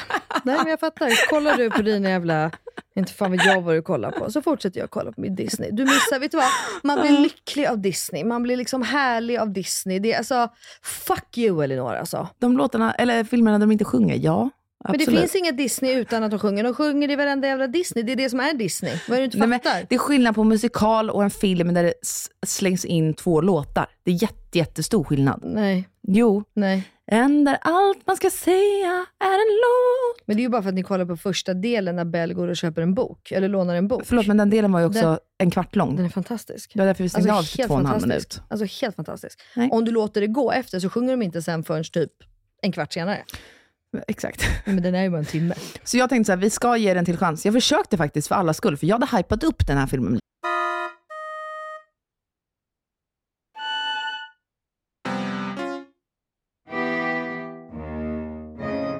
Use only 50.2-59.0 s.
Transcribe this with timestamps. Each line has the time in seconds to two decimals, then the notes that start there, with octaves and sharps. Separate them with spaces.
50.44 F4 D#5 B5 D#6
51.10 D#5
53.58 A5 F#6
55.05 F2 C3 G3 B3
55.57 C#4 F4
56.69 E3 B3 G4
57.71 D#2
58.58 F2 A2 C#3 D#5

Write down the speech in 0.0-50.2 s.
Nej men jag fattar. Kollar du på dina jävla, inte fan vet jag vad du kollar på, så fortsätter jag kolla på min Disney. Du missar, vet du vad? Man blir lycklig av Disney. Man blir liksom härlig av Disney. Det är alltså, fuck you Elinor alltså. De låtarna, eller filmerna de inte sjunger, ja. Men Absolut. det finns inga Disney utan att de sjunger. De sjunger i varenda jävla Disney. Det är det som är Disney. Vad är det du inte Nej, men fattar? det är skillnad på musikal och en film där det slängs in två låtar. Det är jätte, jättestor skillnad. Nej, Jo. nej. En där allt man ska säga är en låt. Men det är ju bara för att ni kollar på första delen när Bell går och köper en bok. Eller lånar en bok. Förlåt, men den delen var ju också Den- en kvart lång. Den är fantastisk. Det var därför vi stängde av till två och en halv minut. Alltså helt fantastisk. Nej. Om du låter det gå efter så sjunger de inte sen förrän typ en kvart senare. Exakt. Men den är ju bara en timme. Så jag tänkte så här, vi ska ge den till chans. Jag försökte faktiskt för alla skull, för jag hade hypat upp den här filmen med